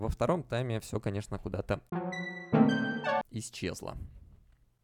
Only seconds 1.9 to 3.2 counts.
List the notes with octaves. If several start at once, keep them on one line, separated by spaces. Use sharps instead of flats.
F3 F#3
B6
B2 D3 D#3 A3 A#3 C4
G6
C#5 D5 F#5 A5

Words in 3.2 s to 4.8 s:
исчезло.